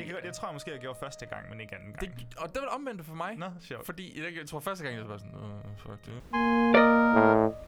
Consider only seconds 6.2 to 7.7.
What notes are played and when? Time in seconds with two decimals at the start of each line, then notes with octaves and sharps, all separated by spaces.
6.33 A#3 G#5 C6
6.75 A#4 D5 D#5
7.13 A2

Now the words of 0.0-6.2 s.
Det, kan, jeg tror jeg måske, jeg gjorde første gang, men ikke anden gang. det, og det var det omvendte for mig. Nå, sjovt. Fordi jeg, jeg tror første gang, jeg var sådan, uh, fuck det.